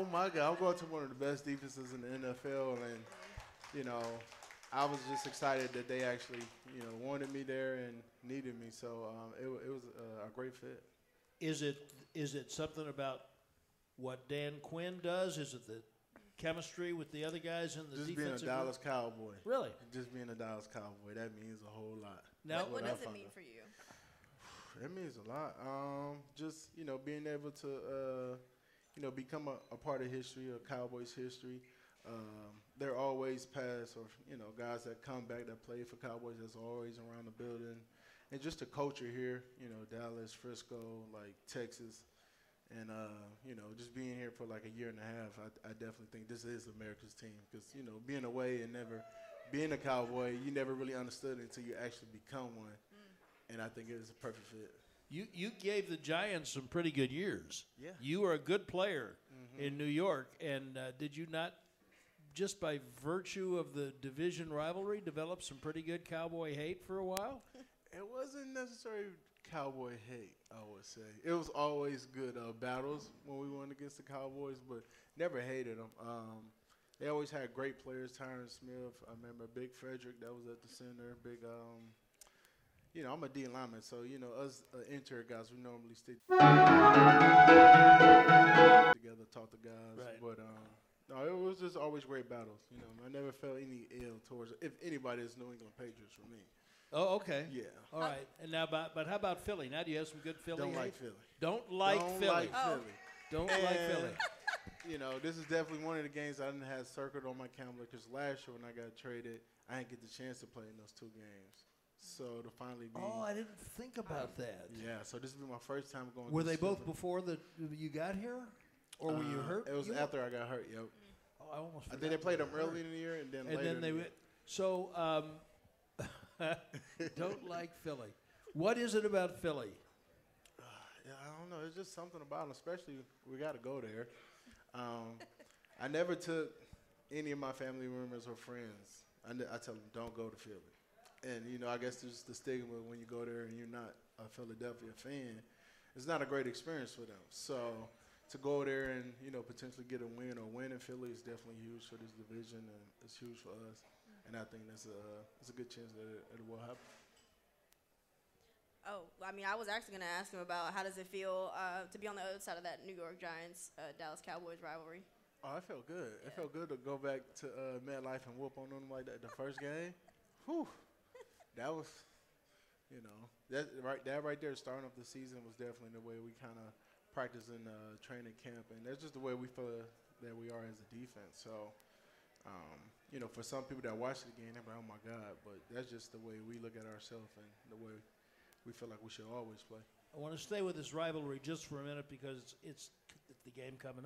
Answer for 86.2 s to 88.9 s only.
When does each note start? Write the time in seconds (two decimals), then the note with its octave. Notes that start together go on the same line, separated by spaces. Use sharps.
86.31 F#4
86.40 D3 A3 C#4
86.48 F#4
86.66 F#2 E4
86.80 G#4
86.93 D3 A3 C#4
87.06 F#5
87.20 E3 F#5
87.47 A3 E4 B4
87.74 E3
88.00 A3 E4 B4
88.27 E3 F#5
88.45 G#5
88.55 A3 E4 B4
88.63 F#5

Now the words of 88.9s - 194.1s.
together, talk to guys. Right. But um, no, it was just always great battles. You know, I never felt any ill towards. If anybody, is New England Patriots for me. Oh, okay. Yeah. All right. And now, about, but how about Philly? Now, do you have some good Philly? Don't hate? like Philly. Don't like Don't Philly. like Oh. Philly. Don't like Philly. You know, this is definitely one of the games I didn't have circled on my calendar because last year when I got traded, I didn't get the chance to play in those two games. So to finally be, Oh, I didn't think about that. yeah. So this will be my first time going. Were they against both Philly. before the you got here, or were you Uh, hurt? It was You- after I got hurt. Yep. Oh, I almost. I think they played you them were early hurt. in the year and then and later. then in they the went. year. So um, don't like Philly. What is it about Philly? Yeah, I don't know. It's just something about them, especially we got to go there. Um, I never took any of my family members or friends. I, ne- I tell them don't go to Philly, and you know I guess there's the stigma when you go there and you're not a Philadelphia fan. It's not a great experience for them. So to go there and you know potentially get a win or win in Philly is definitely huge for this division, and it's huge for us. And I think that's a it's a good chance that it, it will happen. Oh, I mean, I was actually going to ask him about how does it feel uh, to be on the other side of that New York Giants uh, Dallas Cowboys rivalry. Oh, it felt good. It felt good to go back to uh, MetLife and whoop on them like that the first game. Whew, that was, you know, that right that right there starting off the season was definitely the way we kind of practice in uh, training camp, and that's just the way we feel that we are as a defense. So, um, you know, for some people that watch the game, they're like, "Oh my God!" But that's just the way we look at ourselves and the way we feel like we should always play. I want to stay with this rivalry just for a minute because it's, it's the game coming